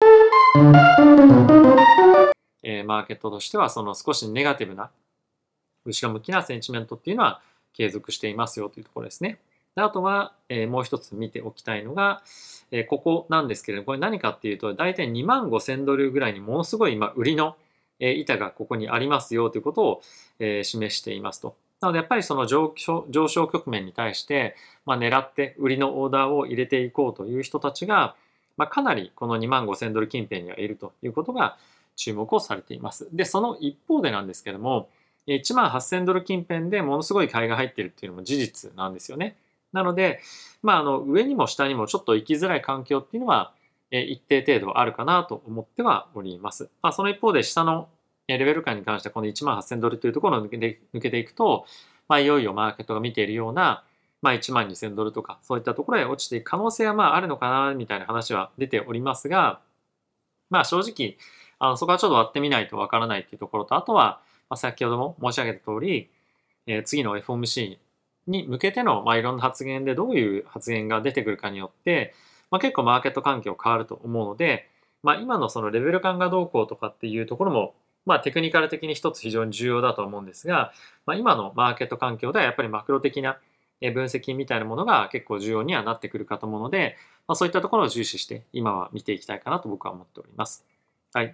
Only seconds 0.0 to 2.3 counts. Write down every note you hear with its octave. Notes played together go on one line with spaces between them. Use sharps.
A4
C6
D3
F5
D4
C#4
B2
D#4
C4
A#5
F#4
D5